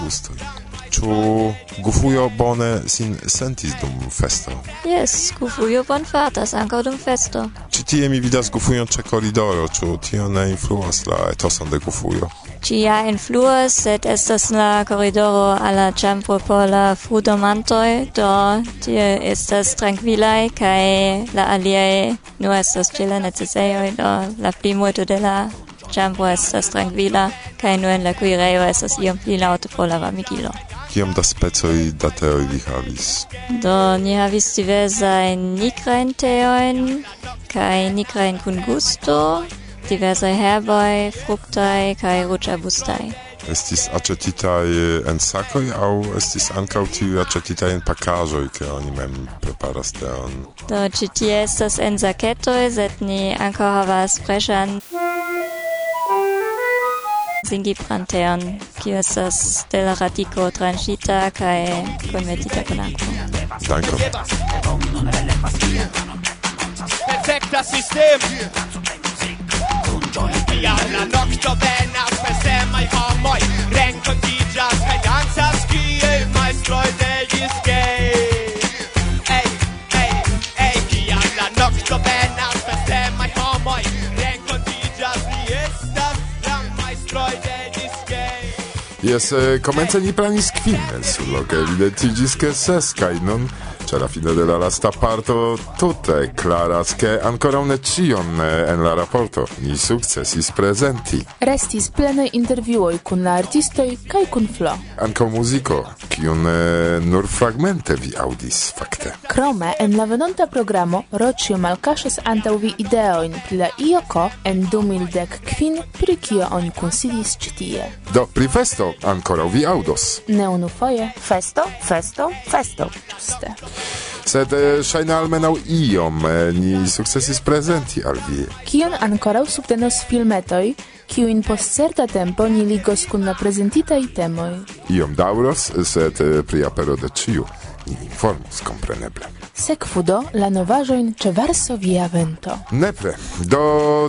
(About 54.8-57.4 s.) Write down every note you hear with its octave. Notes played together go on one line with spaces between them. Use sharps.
F4
F4
E5
E5
B5
G4
A4
B4
D#6
G#5
F5